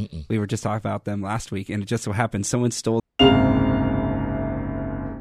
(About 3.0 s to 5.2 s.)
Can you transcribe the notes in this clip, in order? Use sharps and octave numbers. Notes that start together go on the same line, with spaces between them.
F#1 C2 G#2 C3 F5 F7